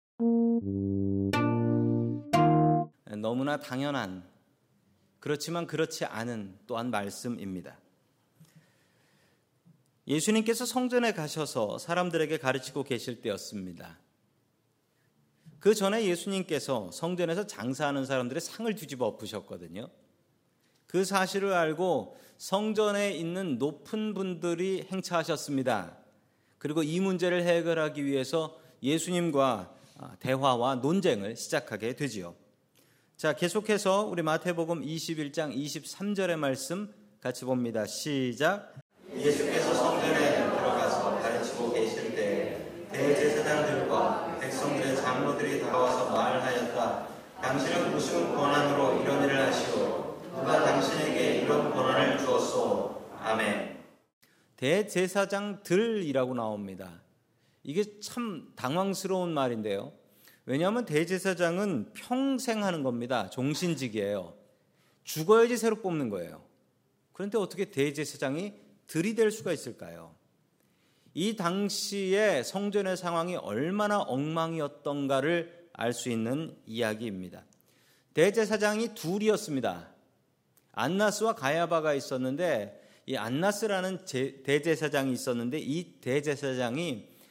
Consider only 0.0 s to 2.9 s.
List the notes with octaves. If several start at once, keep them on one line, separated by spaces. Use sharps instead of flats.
A#3
G2
A#2 D4
D#3 A#3 F4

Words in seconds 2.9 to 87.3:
너무나 당연한 그렇지만 그렇지 않은 또한 말씀입니다. 예수님께서 성전에 가셔서 사람들에게 가르치고 계실 때였습니다. 그 전에 예수님께서 성전에서 장사하는 사람들의 상을 뒤집어 엎으셨거든요. 그 사실을 알고 성전에 있는 높은 분들이 행차하셨습니다. 그리고 이 문제를 해결하기 위해서 예수님과 대화와 논쟁을 시작하게 되지요. 자, 계속해서 우리 마태복음 21장 23절의 말씀 같이 봅니다. 시작. 예수께서 성전에 들어가서 가르치고 계실 때 대제사장들과 백성들의 장로들이 다가와서 말하였다. 당신은 무슨 권한으로 이런 일을 하시오? 누가 당신에게 이런 권한을 주었소? 아멘. 대제사장들이라고 나옵니다. 이게 참 당황스러운 말인데요. 왜냐하면 대제사장은 평생 하는 겁니다. 종신직이에요. 죽어야지 새로 뽑는 거예요. 그런데 어떻게 대제사장이 들이댈 수가 있을까요? 이 당시에 성전의 상황이 얼마나 엉망이었던가를 알 수 있는 이야기입니다. 대제사장이 둘이었습니다. 안나스와 가야바가 있었는데 이 안나스라는 대제사장이 있었는데 이 대제사장이